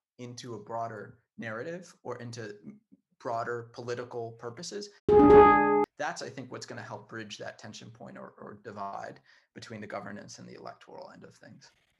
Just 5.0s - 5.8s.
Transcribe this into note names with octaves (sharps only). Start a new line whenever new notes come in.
G#4
D4
G#4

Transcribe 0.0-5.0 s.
into a broader narrative or into broader political purposes.